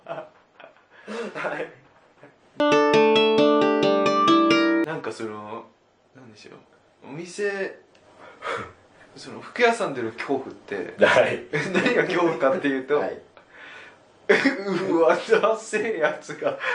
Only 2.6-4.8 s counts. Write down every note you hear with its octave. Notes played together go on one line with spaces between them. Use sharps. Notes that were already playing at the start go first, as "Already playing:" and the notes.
Already playing: D4
A4
A3
E5
D4
G4
G3
D5
E4
A#4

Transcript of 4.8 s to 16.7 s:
なんかそのなんでしょうお店その服屋さんでの恐怖ってはい。何が恐怖かっていうと、はい。うわダセえやつが